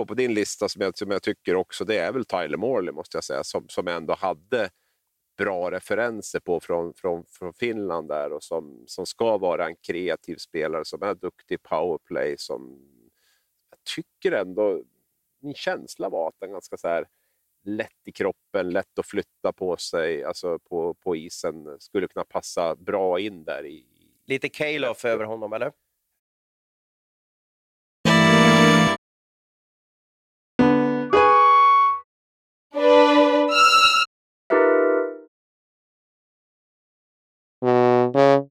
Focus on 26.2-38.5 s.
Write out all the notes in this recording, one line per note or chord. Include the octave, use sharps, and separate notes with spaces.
G2 E3 A3 A#3 E4 D5 C#7
D3 B3
G#4 B4 G#5 C#6
D4 B4
E6 F6
D#4 F4 G4 A#4 B4 E5
B2
C#3